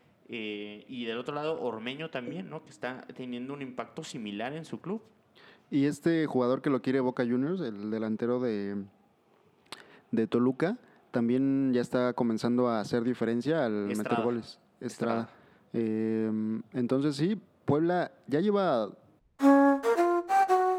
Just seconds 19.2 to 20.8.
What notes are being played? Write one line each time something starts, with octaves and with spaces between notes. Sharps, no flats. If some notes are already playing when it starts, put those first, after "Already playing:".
C#4
A#4
F4
G5
F#4